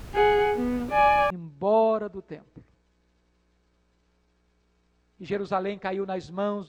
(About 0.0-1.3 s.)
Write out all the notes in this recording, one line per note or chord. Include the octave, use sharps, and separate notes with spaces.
G#4 F#5
B3
D5 G#5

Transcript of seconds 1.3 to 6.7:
embora do templo. E Jerusalém caiu nas mãos